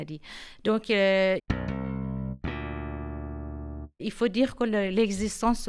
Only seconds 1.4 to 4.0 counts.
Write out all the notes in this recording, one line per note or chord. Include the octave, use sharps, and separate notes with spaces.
B1 F#2
C2
D2 A#2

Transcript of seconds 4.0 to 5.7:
il faut dire que l'existence